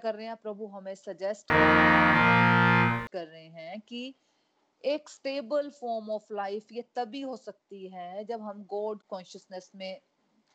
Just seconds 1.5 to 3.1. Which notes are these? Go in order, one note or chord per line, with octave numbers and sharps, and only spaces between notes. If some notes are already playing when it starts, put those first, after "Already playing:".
Already playing: F2 D#3 A#3
A#2 F3